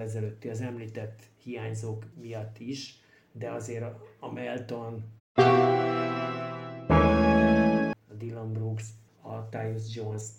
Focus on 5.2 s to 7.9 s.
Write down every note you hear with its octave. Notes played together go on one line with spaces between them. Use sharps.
B2 E3 C4 F#4 G4 E5 F5
D#2 E3 G#3 A3 C#4 G#5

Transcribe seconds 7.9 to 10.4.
a Dylan Brooks, a Tyus Jones